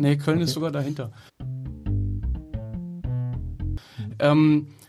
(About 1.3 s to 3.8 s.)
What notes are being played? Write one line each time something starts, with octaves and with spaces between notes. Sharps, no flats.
C3
D2
G1
B1
D#3
A2
F3
B2
D#1
F1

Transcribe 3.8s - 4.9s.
Mhm. Ähm,